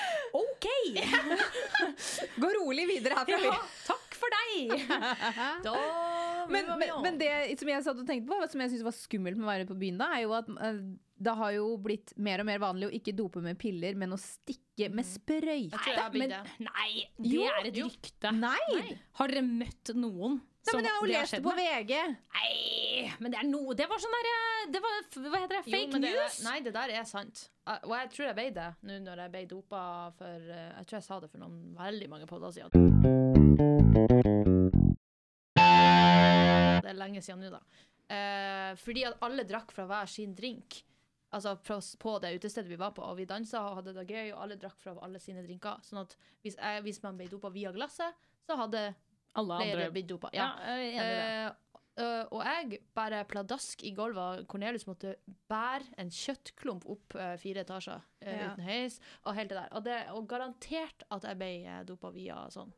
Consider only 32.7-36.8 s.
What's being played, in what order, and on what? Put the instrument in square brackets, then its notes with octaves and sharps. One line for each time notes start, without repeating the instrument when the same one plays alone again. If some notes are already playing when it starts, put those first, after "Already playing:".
[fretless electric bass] F2
G1
C3
D2
D3
A1
A2
B2
G#2
F#2
F1
[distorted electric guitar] F2 A5